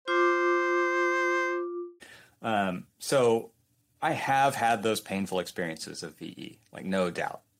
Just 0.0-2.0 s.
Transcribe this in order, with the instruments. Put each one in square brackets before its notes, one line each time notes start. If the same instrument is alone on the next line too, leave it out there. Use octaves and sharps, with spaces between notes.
[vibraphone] F4 D6 [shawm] C5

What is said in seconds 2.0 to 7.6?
Um, so I have had those painful experiences of VE, like no doubt.